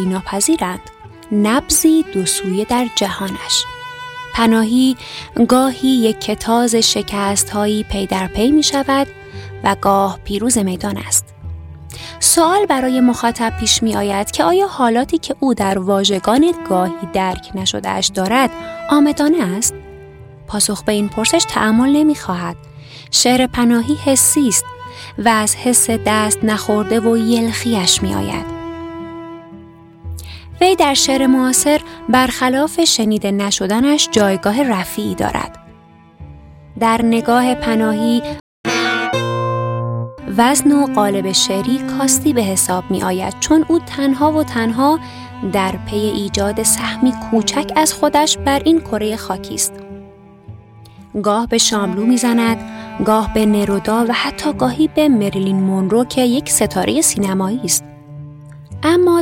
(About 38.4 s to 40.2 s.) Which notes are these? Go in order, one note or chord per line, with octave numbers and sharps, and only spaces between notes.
A2 A#3 B3
F#5
A#2 C5